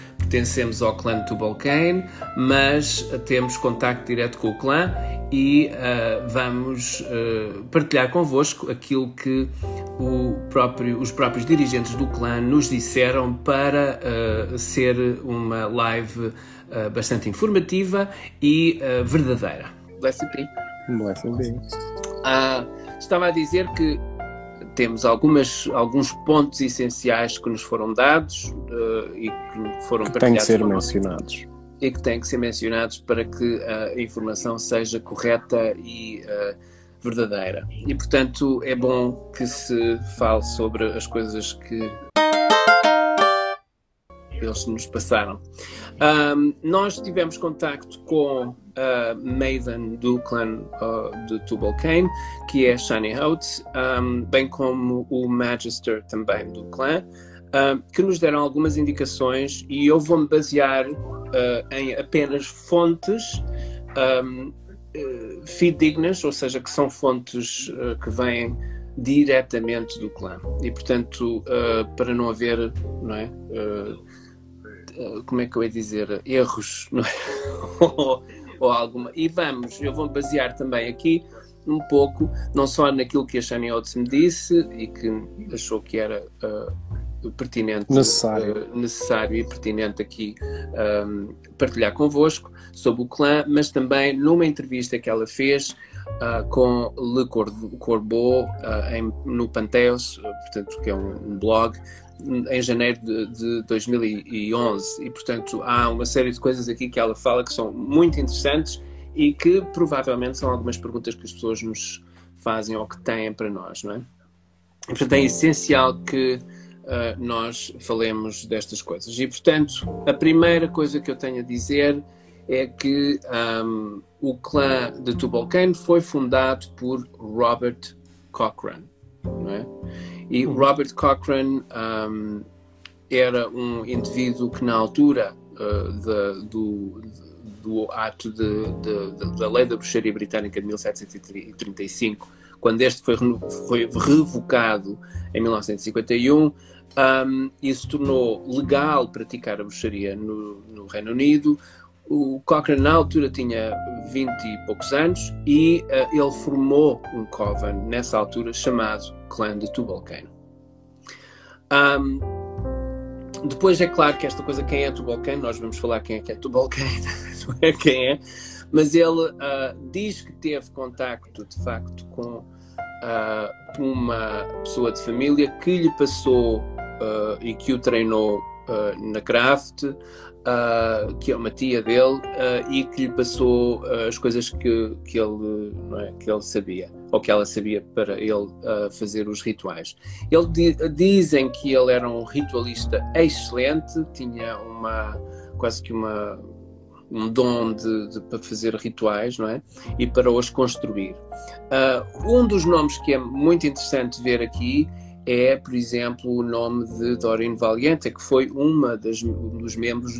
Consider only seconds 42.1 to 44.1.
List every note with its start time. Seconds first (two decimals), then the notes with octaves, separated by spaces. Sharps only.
42.16 D#4 D#5
42.33 F5
42.50 A4 C5 D#5
42.67 F5
42.83 D#4 F5
43.18 G4 D5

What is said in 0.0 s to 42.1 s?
pertencemos ao clã Tubal-Cain, mas temos contacto direto com o clã e uh, vamos partilhar convosco aquilo que próprio, os próprios dirigentes do clã nos disseram para ser uma live bastante informativa e verdadeira. Blessed be. Blessed be. Uh, Estava a dizer que temos algumas, alguns pontos essenciais que nos foram dados uh, e que foram que têm que ser mencionados. E que têm que ser mencionados para que a informação seja correta e uh, verdadeira. E, portanto, é bom que se fale sobre as coisas que